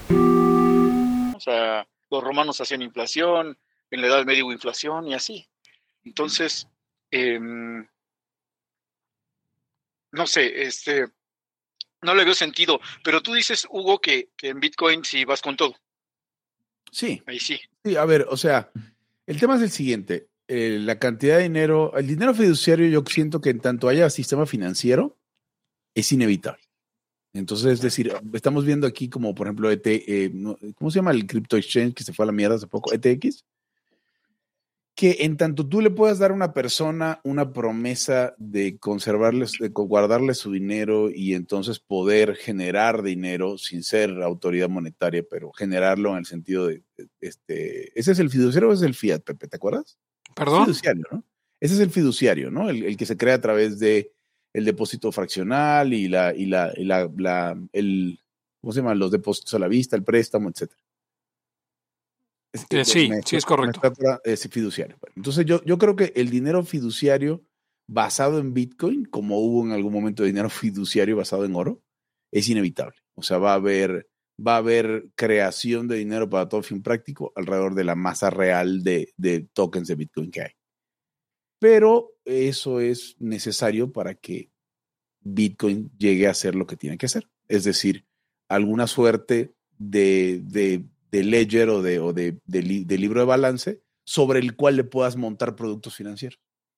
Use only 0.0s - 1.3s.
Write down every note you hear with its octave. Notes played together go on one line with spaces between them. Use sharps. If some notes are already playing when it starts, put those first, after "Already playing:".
F3 B3 G4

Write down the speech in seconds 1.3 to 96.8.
O sea, los romanos hacían inflación, en la Edad Media hubo inflación y así. Entonces, em, no sé, este, no le veo sentido, pero tú dices, Hugo, que, que en Bitcoin sí vas con todo. Sí. Ahí sí. Sí, a ver, o sea, el tema es el siguiente. Eh, la cantidad de dinero, el dinero fiduciario, yo siento que en tanto haya sistema financiero, es inevitable. Entonces, es decir, estamos viendo aquí como, por ejemplo, ET, eh, ¿cómo se llama el crypto exchange que se fue a la mierda hace poco? ETX. Que en tanto tú le puedas dar a una persona una promesa de conservarle, de guardarle su dinero y entonces poder generar dinero sin ser autoridad monetaria, pero generarlo en el sentido de, este, ¿ese es el fiduciario o es el fiat, Pepe? ¿Te acuerdas? Perdón. fiduciario, ¿no? Ese es el fiduciario, ¿no? el que se crea a través de el depósito fraccional y la, y la, y la, la el, ¿cómo se llama? Los depósitos a la vista, el préstamo, etcétera. Sí, sí, es correcto. Es fiduciario. Entonces yo, yo creo que el dinero fiduciario basado en Bitcoin, como hubo en algún momento dinero fiduciario basado en oro, es inevitable. O sea, va a haber, va a haber creación de dinero para todo fin práctico alrededor de la masa real de, de tokens de Bitcoin que hay pero eso es necesario para que Bitcoin llegue a ser lo que tiene que ser. Es decir, alguna suerte de, de, ledger o, de, o de, libro de balance sobre el cual le puedas montar productos financieros.